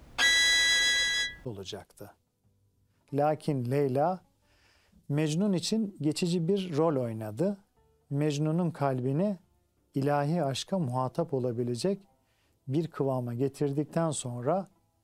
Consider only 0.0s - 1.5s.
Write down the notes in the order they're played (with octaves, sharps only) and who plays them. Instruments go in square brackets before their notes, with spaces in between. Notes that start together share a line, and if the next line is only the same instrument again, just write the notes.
[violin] G#6 B6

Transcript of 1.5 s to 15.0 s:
olacaktı. Lakin Leyla Mecnun için geçici bir rol oynadı. Mecnun'un kalbini ilahi aşka muhatap olabilecek bir kıvama getirdikten sonra